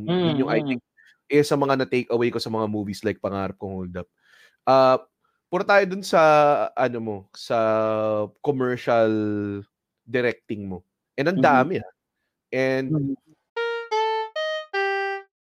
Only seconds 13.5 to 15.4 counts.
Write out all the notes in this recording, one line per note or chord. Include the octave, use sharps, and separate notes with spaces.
A#4
A4
D#5
G4